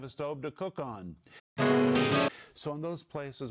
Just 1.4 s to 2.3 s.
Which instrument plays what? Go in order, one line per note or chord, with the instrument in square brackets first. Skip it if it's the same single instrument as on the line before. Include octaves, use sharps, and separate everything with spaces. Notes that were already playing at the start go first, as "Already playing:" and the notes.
[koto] A2 G#3 F#4 [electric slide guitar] C#3 A#3 B4 [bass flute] B3
[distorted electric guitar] C#4 G4 [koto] D#4
[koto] F3 A3 [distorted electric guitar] C#4 D4